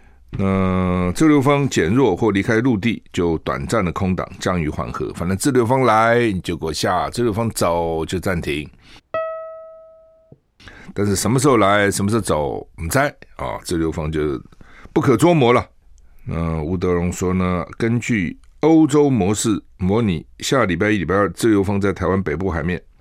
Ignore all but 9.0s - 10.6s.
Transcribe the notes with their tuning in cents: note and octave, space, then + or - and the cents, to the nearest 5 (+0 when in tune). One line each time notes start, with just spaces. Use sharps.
E5 -35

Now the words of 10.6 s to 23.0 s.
但是什么时候来，什么时候走，我们猜啊，自流风就不可捉摸了。那吴德荣说呢，根据。欧洲模式模拟下礼拜一、礼拜二，自由风在台湾北部海面，